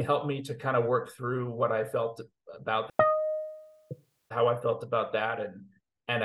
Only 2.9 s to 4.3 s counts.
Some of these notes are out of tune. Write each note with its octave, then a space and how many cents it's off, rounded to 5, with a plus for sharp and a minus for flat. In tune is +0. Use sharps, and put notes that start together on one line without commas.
D#5 -5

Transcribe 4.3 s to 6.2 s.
how I felt about that and and